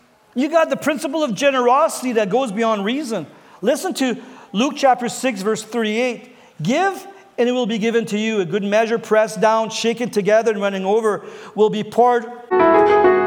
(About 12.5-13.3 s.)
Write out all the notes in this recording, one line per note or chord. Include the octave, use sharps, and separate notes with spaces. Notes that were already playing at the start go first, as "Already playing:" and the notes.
Already playing: F#4 A4
E4
G#4
G#4
F#4